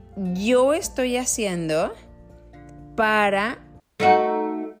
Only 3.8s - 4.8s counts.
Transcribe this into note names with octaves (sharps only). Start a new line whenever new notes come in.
A3 D#4 F#4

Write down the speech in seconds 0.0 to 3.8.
yo estoy haciendo para